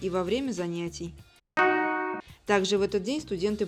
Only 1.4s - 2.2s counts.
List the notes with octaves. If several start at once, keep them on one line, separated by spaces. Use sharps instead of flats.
D#4 F#4